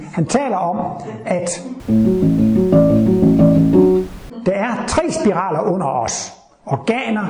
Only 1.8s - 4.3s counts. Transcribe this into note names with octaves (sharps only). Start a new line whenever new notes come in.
A2
F#3
A1
A2
F#3
A1 D5
A2
F#3
A1
A1 D5
A1
F#3 D4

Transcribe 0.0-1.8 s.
han taler om, at